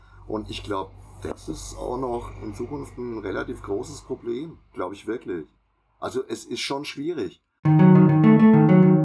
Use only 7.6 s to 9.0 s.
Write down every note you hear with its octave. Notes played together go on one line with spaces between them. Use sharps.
D#3
F#3
D#3
D#3
A3
A3
D#3
F#3
D#3